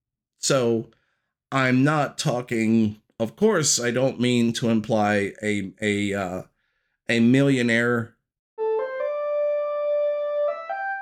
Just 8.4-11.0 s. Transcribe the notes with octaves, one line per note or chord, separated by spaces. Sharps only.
A4
C5
D5
E5
G5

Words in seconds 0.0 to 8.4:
So I'm not talking of course I don't mean to imply a a uh, a millionaire